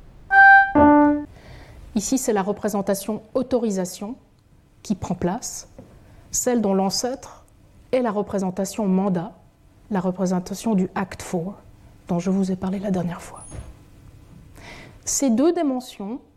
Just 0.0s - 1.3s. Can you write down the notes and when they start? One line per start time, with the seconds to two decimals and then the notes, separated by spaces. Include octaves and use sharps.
0.32 G5
0.75 D4